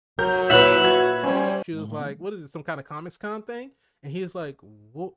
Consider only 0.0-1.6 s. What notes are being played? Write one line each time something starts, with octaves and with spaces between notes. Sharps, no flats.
F#3 A#4 G6 F7
A#2 E4 B4 C#5 E5 F#5
F#4 E6 G#6
G3 C#4 C5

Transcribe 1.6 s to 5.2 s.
She was mm-hmm. like, "What is it? Some kind of Comics Con thing?" And he's like, "What?